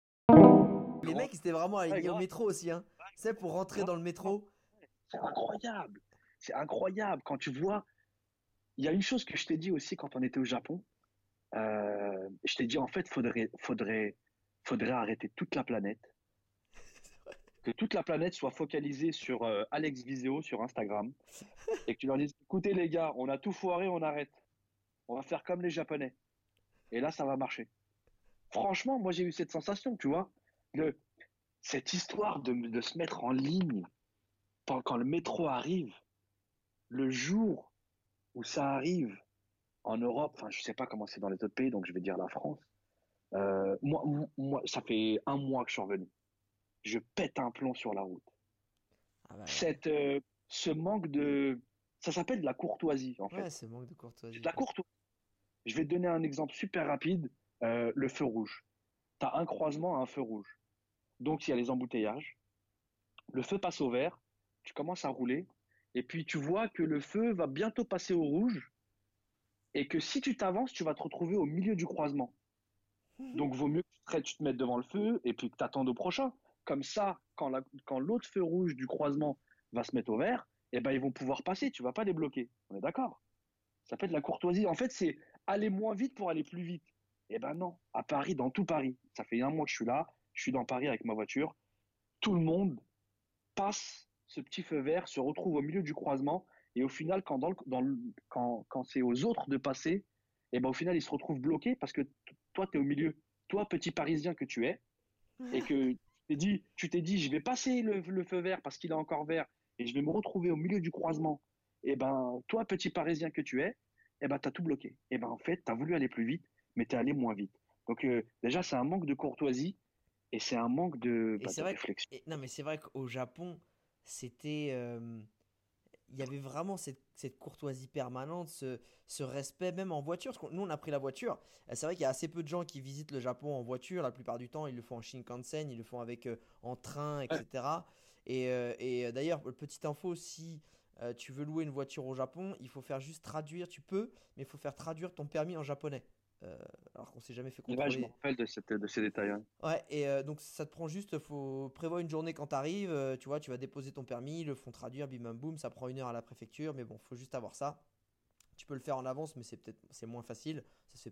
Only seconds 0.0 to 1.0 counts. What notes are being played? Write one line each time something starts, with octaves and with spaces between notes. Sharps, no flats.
E3 G3 A#3 B3 D#4